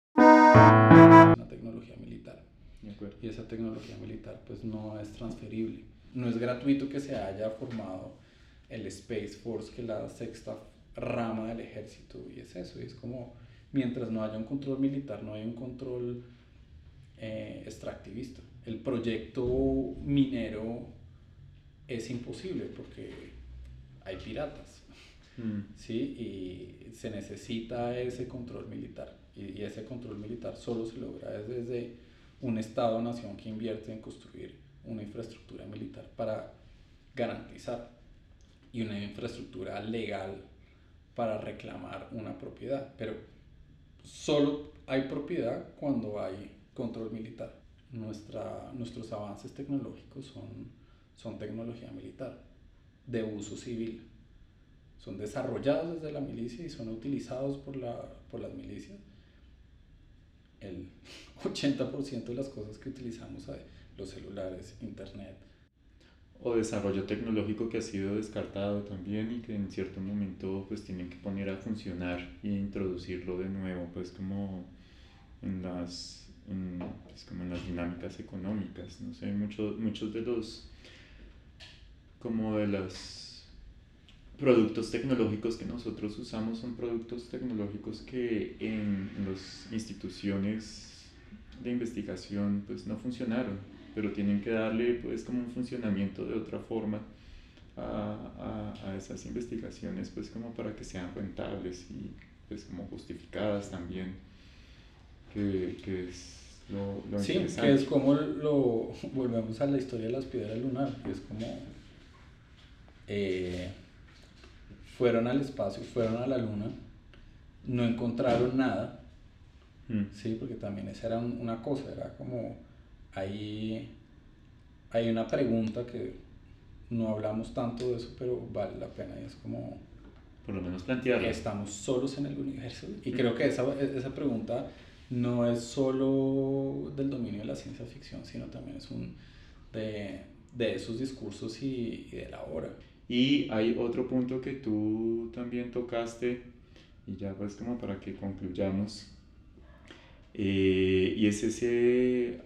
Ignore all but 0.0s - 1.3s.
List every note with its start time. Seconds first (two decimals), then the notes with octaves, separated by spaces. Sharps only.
0.18 B3 D#4
0.54 A2
0.91 E3 E4
1.10 E4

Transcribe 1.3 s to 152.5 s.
una tecnología militar. Y esa tecnología militar pues no es transferible. No es gratuito que se haya formado el Space Force, que es la sexta rama del ejército, y es eso, y es como, mientras no haya un control militar, no hay un control eh, extractivista. El proyecto minero es imposible porque hay piratas, mm. ¿sí? Y se necesita ese control militar y, ese control militar solo se logra desde un Estado-nación que invierte en construir una infraestructura militar para garantizar y una infraestructura legal para reclamar una propiedad. Pero solo hay propiedad cuando hay control militar. Nuestra, nuestros avances tecnológicos son, son tecnología militar, de uso civil. Son desarrollados desde la milicia y son utilizados por, la, por las milicias el 80% de las cosas que utilizamos, los celulares, internet. O desarrollo tecnológico que ha sido descartado también y que en cierto momento pues tienen que poner a funcionar e introducirlo de nuevo pues como en las, pues, como en las dinámicas económicas. No sé, muchos, muchos de los como de las productos tecnológicos que nosotros usamos son productos tecnológicos que en las instituciones de investigación pues no funcionaron, pero tienen que darle pues como un funcionamiento de otra forma a, a, a esas investigaciones pues como para que sean rentables y pues como justificadas también, que, que es lo, lo sí, que es como lo, volvemos a la historia de las piedras lunar, que es como... Eh, fueron al espacio, fueron a la luna, no encontraron nada, mm. sí, porque también esa era una cosa, era como, hay, hay una pregunta que no hablamos tanto de eso, pero vale la pena y es como... Por lo menos plantearlo. Estamos solos en el universo. Y creo que esa, esa pregunta no es solo del dominio de la ciencia ficción, sino también es un de, de esos discursos y, y, de la hora. Y hay otro punto que tú también tocaste, y ya pues como para que concluyamos, eh, y es ese